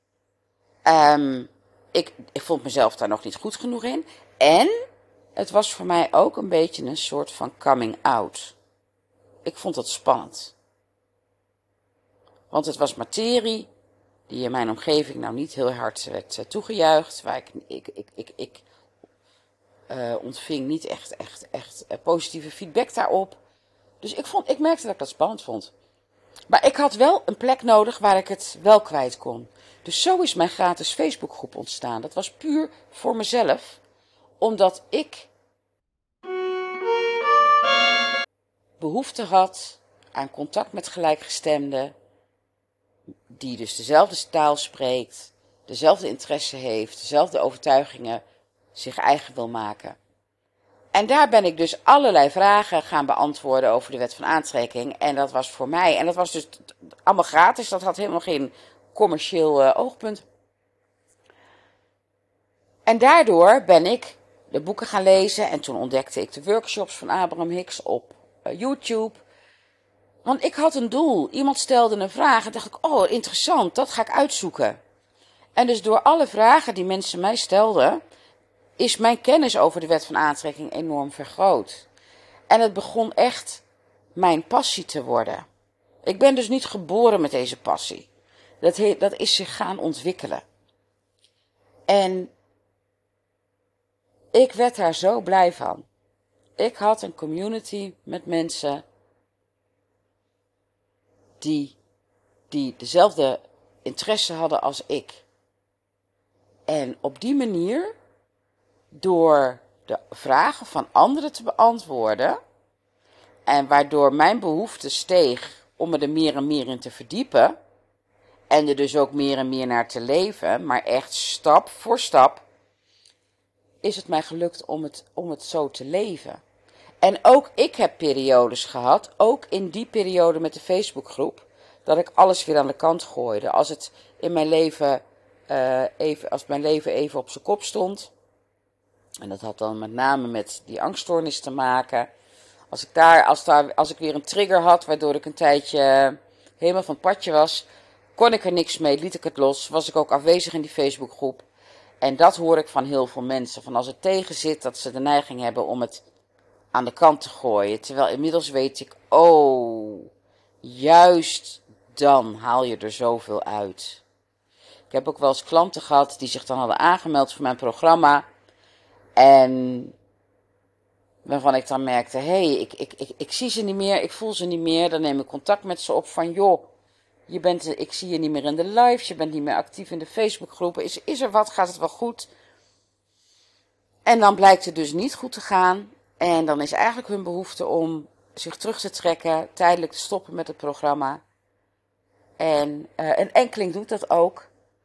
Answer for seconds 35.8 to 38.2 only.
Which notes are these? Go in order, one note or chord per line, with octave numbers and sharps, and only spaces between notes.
F#4
A#4
D5
C#5 F5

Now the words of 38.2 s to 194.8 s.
behoefte had aan contact met gelijkgestemden, die dus dezelfde taal spreekt, dezelfde interesse heeft, dezelfde overtuigingen zich eigen wil maken. En daar ben ik dus allerlei vragen gaan beantwoorden over de wet van aantrekking. En dat was voor mij, en dat was dus allemaal gratis, dat had helemaal geen commercieel uh, oogpunt. En daardoor ben ik de boeken gaan lezen en toen ontdekte ik de workshops van Abraham Hicks op uh, YouTube. Want ik had een doel. Iemand stelde een vraag en dacht ik, oh interessant, dat ga ik uitzoeken. En dus door alle vragen die mensen mij stelden, is mijn kennis over de wet van aantrekking enorm vergroot. En het begon echt mijn passie te worden. Ik ben dus niet geboren met deze passie. Dat, dat is zich gaan ontwikkelen. En ik werd daar zo blij van. Ik had een community met mensen die, die dezelfde interesse hadden als ik. En op die manier, door de vragen van anderen te beantwoorden, en waardoor mijn behoefte steeg om me er meer en meer in te verdiepen. En er dus ook meer en meer naar te leven. Maar echt stap voor stap is het mij gelukt om het, om het zo te leven. En ook ik heb periodes gehad, ook in die periode met de Facebookgroep, dat ik alles weer aan de kant gooide. Als het in mijn leven, uh, even, als mijn leven even op zijn kop stond. En dat had dan met name met die angststoornis te maken. Als ik, daar, als, daar, als ik weer een trigger had, waardoor ik een tijdje helemaal van het padje was, kon ik er niks mee, liet ik het los, was ik ook afwezig in die Facebookgroep. En dat hoor ik van heel veel mensen. Van als het tegen zit, dat ze de neiging hebben om het aan de kant te gooien. Terwijl inmiddels weet ik, oh, juist dan haal je er zoveel uit. Ik heb ook wel eens klanten gehad die zich dan hadden aangemeld voor mijn programma. En waarvan ik dan merkte, hé, hey, ik, ik, ik, ik zie ze niet meer, ik voel ze niet meer. Dan neem ik contact met ze op van, joh, je bent, ik zie je niet meer in de live, je bent niet meer actief in de Facebookgroepen. Is, is er wat, gaat het wel goed? En dan blijkt het dus niet goed te gaan. En dan is eigenlijk hun behoefte om zich terug te trekken, tijdelijk te stoppen met het programma. En uh, een enkeling doet dat ook.